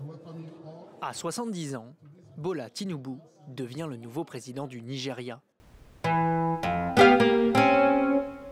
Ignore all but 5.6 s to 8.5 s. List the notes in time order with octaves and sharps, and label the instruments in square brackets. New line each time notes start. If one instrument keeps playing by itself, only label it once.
[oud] E3
F2
B3 G4 F5
A#3
C4 C#4